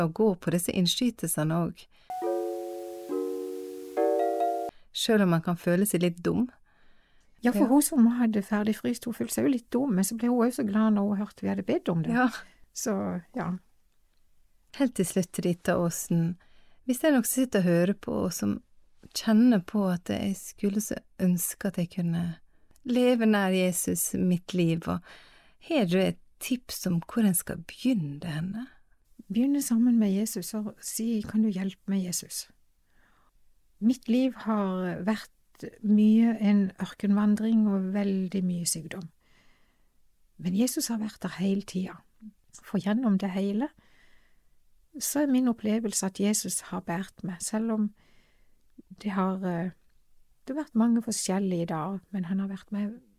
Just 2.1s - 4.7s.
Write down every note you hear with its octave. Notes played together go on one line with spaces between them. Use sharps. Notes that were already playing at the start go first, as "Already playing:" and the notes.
Already playing: F#5
F4 A4 C#5
D4 F#4 A#4
E4 G4 A#4 D5 F#5
F5
F5